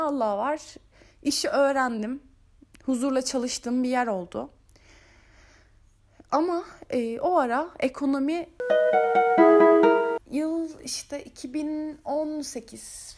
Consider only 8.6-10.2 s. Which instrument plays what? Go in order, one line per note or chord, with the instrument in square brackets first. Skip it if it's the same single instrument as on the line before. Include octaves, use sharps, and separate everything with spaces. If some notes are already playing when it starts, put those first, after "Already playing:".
Already playing: [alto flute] B4
[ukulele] D#5
[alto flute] A#4 [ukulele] F#5
[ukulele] F#5
[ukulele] E4 [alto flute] G#4
[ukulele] E4
A#4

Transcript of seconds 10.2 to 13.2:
yıl işte 2018